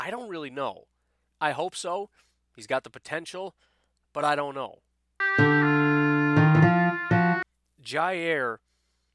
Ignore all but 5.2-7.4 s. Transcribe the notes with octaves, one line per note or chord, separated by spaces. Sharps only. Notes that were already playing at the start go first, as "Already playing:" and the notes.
Already playing: G4
D3
F4
D#3
E3
F3
F3 F#4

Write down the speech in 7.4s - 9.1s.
Jaire,